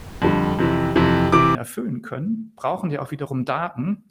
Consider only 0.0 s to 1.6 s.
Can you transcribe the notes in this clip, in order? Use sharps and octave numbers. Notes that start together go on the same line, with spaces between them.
F2 D3 G3
F2 C3 E3
F2 C3 E3
C3 E3 D6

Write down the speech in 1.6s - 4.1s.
erfüllen können, brauchen die auch wiederum Daten